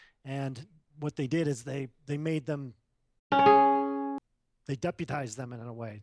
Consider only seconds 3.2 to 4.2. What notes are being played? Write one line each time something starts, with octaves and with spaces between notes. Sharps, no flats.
C#4
C#5
G#4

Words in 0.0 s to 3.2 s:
and what they did is they they made them